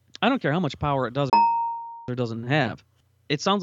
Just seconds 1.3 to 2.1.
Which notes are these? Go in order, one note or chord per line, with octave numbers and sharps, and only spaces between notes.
A#5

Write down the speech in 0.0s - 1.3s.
I don't care how much power it does